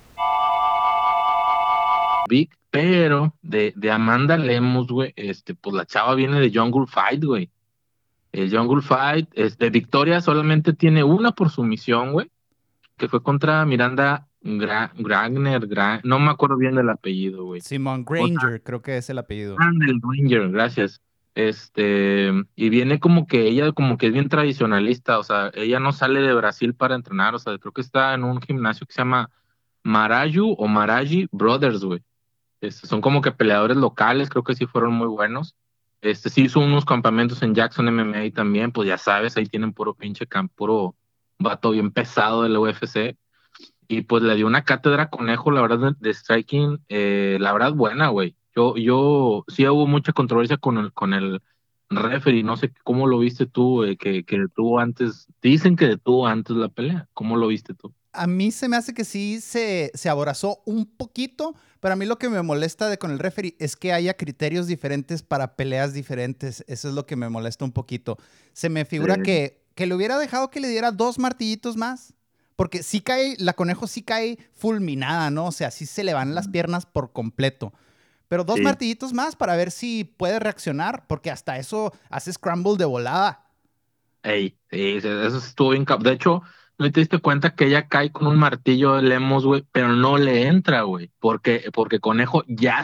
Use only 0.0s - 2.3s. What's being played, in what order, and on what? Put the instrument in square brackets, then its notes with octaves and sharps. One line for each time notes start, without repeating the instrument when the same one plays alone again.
[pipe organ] F5 F#5 A5 B5 D6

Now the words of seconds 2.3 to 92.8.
Vic, pero de, de Amanda Lemos, güey, este, pues la chava viene de Jungle Fight, güey. El Jungle Fight, es de Victoria solamente tiene una por sumisión, güey, que fue contra Miranda Gra Gragner, no me acuerdo bien del apellido, güey. Simon Granger, creo que es el apellido. Granger, gracias. Este, y viene como que ella como que es bien tradicionalista, o sea, ella no sale de Brasil para entrenar, o sea, creo que está en un gimnasio que se llama Marayu o Maraji Brothers, güey. Este, son como que peleadores locales, creo que sí fueron muy buenos. Este, sí hizo unos campamentos en Jackson MMA también, pues ya sabes, ahí tienen puro pinche camp, puro vato bien pesado del UFC y pues le dio una cátedra conejo, la verdad, de, striking, eh, la verdad, buena, güey. Yo, yo, sí hubo mucha controversia con el, con el referee, no sé cómo lo viste tú, que, que detuvo antes, dicen que detuvo antes la pelea, ¿cómo lo viste tú? A mí se me hace que sí se, se aborazó un poquito, pero a mí lo que me molesta de con el referee es que haya criterios diferentes para peleas diferentes. Eso es lo que me molesta un poquito. Se me figura que, que le hubiera dejado que le diera dos martillitos más porque sí cae, la conejo sí cae fulminada, ¿no? O sea, sí se le van las piernas por completo. Pero dos martillitos más para ver si puede reaccionar, porque hasta eso hace scramble de volada. Ey, sí, eso estuvo bien. De hecho, no te diste cuenta que ella cae con un martillo de Lemos, güey, pero no le entra, güey, porque, porque Conejo ya